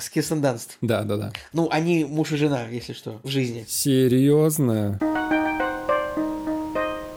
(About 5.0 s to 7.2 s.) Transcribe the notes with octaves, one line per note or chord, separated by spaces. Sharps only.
D#4
F#5
D#4 G5
G5
C5 F#5
C5 D5
D#4
D#4
C5 D#5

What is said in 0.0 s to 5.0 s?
С Кистен Данст. Да, да, да. Ну, они муж и жена, если что, в жизни. Серьезно?